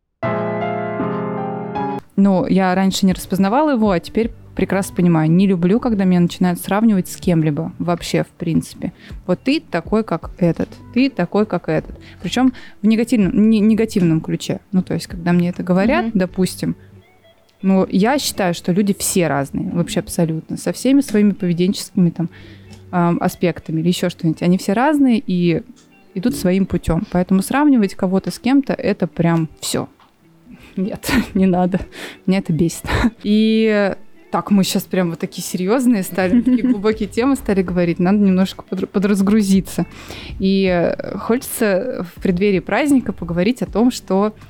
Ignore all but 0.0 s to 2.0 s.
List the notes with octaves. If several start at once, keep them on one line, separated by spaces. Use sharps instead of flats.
A#2 F3 G#3 E5
F5
C3 F3 G#3
G5
C#3 G3 G#5